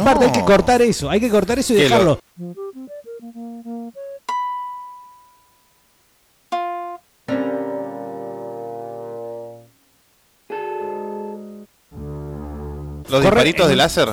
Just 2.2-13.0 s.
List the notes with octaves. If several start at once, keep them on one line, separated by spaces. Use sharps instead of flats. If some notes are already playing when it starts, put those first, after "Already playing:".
F3
G4
C4
D5
A#4
A#3
A#3
A#3
C#5
B5
F4
A#2 D3 G3 C4 C#4 A#5
D3 F#4 G#4 A4
G#2
D2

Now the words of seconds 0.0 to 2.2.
parte hay que cortar eso, hay que cortar eso y ¿Qué, dejarlo.